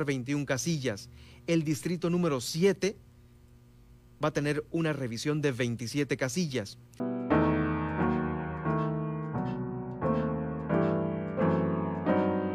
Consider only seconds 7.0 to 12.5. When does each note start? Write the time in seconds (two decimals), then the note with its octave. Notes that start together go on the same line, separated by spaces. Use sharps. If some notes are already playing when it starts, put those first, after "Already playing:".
Already playing: B2 G3 B3 E4
7.30 E2 D#3 A3 D#4 A4
7.98 D#2 D#3 F#3
8.65 D#3 A3 E4
9.34 C2 B2 F#3
10.02 D#2 D#3 A3 C4
10.69 G2 E3 A3 E4 G4
11.37 F#2 E3 A3 C4
12.05 G2 F#3 C4 D#4 F#4